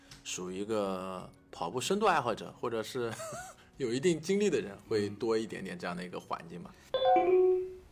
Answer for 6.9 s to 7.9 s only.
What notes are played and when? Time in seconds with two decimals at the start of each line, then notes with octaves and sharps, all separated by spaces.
6.94 C5
7.05 F#5
7.16 F4
7.27 F#4